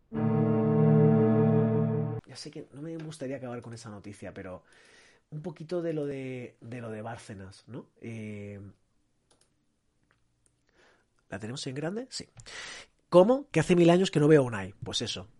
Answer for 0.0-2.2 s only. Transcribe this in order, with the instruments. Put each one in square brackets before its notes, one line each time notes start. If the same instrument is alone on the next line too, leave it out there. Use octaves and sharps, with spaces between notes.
[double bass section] A#2 D3 D#3 [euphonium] A3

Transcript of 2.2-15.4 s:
Ya sé que no me gustaría acabar con esa noticia, pero un poquito de lo de, de lo de Bárcenas, ¿no? Eh, ¿La tenemos en grande? Sí. ¿Cómo? Que hace mil años que no veo a Unai. Pues eso.